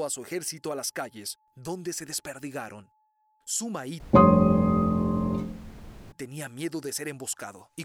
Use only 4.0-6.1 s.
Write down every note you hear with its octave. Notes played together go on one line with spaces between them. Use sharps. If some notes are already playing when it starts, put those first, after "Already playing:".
F1 G2 C#5 C6 D#6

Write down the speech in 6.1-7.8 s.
tenía miedo de ser emboscado y